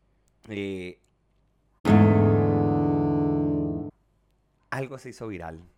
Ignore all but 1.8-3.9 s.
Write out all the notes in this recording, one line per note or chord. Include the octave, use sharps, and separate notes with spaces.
E2 G#2 D3 A3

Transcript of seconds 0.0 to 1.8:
Eh,